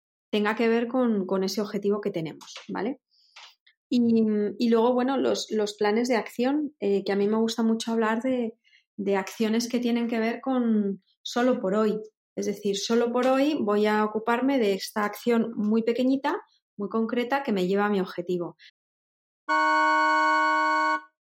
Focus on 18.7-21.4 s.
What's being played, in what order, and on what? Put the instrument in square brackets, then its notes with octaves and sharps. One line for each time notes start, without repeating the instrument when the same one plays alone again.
[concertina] D#4 C#6 F#6